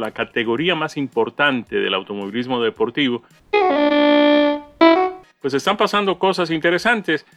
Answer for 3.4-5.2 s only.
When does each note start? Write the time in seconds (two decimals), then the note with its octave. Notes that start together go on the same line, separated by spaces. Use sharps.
3.53 G#4
3.61 F#4
3.70 C#4
3.76 D4
3.90 D4
4.81 E4
4.95 F#4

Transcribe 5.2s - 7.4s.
pues están pasando cosas interesantes,